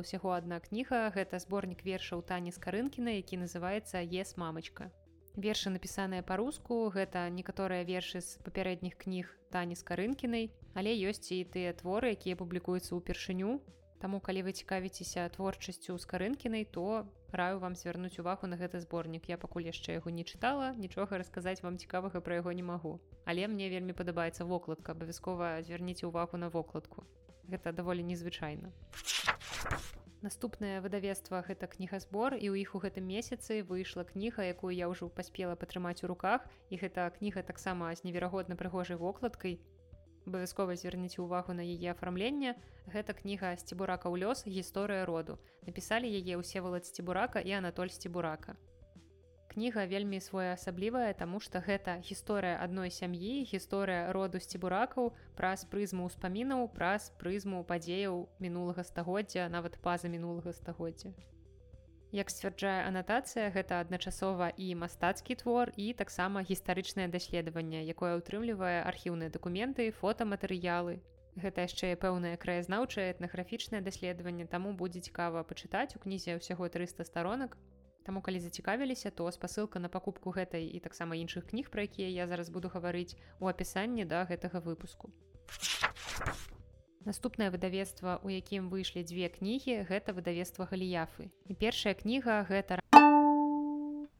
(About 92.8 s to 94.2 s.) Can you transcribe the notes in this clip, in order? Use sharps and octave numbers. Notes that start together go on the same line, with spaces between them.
D4 A5